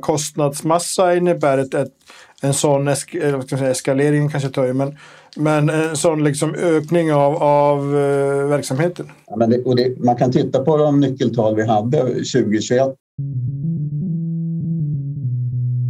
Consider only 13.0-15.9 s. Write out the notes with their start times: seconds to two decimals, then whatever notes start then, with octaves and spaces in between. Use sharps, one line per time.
13.18 C#3
13.33 B2
13.48 C#3
13.63 E3
13.77 D3
13.91 D3
14.01 F#3
14.07 E3
14.61 D3
14.64 E3
14.79 D3
14.93 C#3
15.16 C#3
15.23 B2
15.52 B2